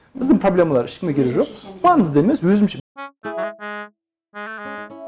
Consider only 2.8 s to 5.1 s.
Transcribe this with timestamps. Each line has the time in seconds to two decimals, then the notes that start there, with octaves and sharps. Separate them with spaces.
2.97 C#4
3.24 A3 E4 G#4
3.38 F#3
3.43 G#3
3.61 G#3
4.35 G#3
4.47 A3
4.58 G#3
4.65 C#4
4.78 D#4
4.90 C#4 E4